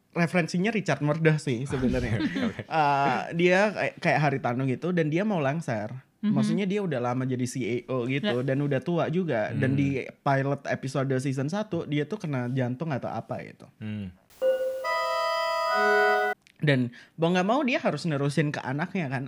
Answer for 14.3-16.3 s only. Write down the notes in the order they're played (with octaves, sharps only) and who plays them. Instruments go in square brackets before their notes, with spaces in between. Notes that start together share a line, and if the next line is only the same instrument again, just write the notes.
[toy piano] C5
[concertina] D#5 E5 B5
[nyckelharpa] G#3 F#5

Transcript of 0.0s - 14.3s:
referensinya Richard Murdoch sih sebenarnya. Eh, dia kayak, kayak Haritano gitu dan dia mau lengser. Maksudnya dia udah lama jadi CEO gitu dan udah tua juga dan di pilot episode season 1 dia tuh kena jantung atau apa gitu. hmm.